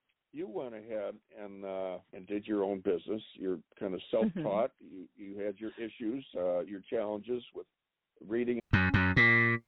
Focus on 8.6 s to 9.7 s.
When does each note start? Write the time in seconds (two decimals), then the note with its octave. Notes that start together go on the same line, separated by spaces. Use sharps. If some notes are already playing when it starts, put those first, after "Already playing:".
8.73 F#2
8.94 F#2
9.16 A#2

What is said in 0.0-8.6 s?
you went ahead and uh and did your own business you're kind of self-taught you you had your issues uh your challenges with reading